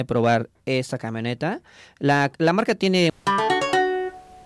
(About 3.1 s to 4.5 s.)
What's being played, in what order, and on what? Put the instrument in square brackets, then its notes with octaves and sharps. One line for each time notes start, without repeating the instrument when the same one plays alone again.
[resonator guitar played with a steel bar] G3
A3
F#4
C#5
F#4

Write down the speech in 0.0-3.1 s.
probar esta camioneta. La, la marca tiene